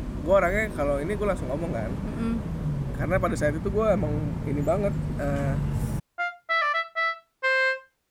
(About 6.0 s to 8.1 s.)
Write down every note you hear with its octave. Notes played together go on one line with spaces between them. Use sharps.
F5
E5
D5
E5
E5
C5